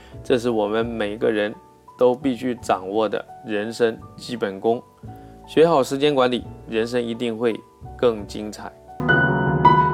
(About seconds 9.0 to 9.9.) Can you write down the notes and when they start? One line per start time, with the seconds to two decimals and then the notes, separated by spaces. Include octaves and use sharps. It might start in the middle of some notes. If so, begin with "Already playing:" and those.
Already playing: D#2 F#3 B3
9.09 C#3 F#6
9.27 F#3
9.47 D#2
9.65 G#3 B5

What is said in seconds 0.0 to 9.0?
这是我们每个人都必须掌握的人生基本功。学好时间管理，人生一定会更精彩。